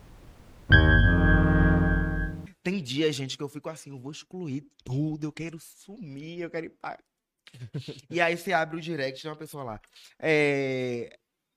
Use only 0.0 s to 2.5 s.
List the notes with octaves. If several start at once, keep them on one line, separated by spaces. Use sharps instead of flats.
G1 D#2 G6 G#6
F2 D#3